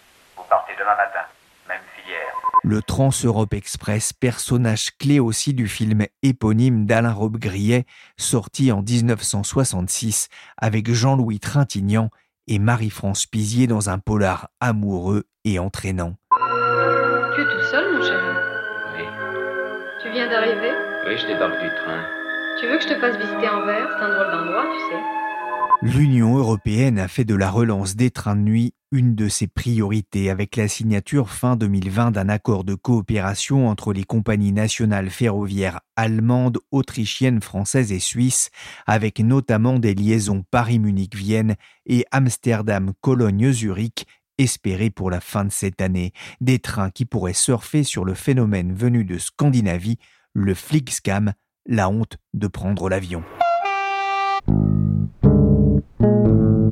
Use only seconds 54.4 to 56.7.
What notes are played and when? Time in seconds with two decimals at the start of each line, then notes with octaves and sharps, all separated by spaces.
54.48 G#1
55.23 C#2 G2 D3 G#3
56.00 A#2 G#3
56.25 G#1 A2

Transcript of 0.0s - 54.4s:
Vous partez demain matin, même filière. Le Trans-Europe Express, personnage clé aussi du film éponyme d'Alain Robbe-Grillet, sorti en 1966 avec Jean-Louis Trintignant et Marie-France Pizier dans un polar amoureux et entraînant. Tu es tout seul, mon chéri Oui. Tu viens d'arriver? Oui, je débarque du train. Tu veux que je te fasse visiter Anvers? C'est un drôle d'endroit, tu sais. L'Union européenne a fait de la relance des trains de nuit une de ses priorités avec la signature fin 2020 d'un accord de coopération entre les compagnies nationales ferroviaires allemandes, autrichiennes, françaises et suisses, avec notamment des liaisons Paris-Munich-Vienne et Amsterdam-Cologne-Zurich espérées pour la fin de cette année, des trains qui pourraient surfer sur le phénomène venu de Scandinavie, le Flixcam, la honte de prendre l'avion.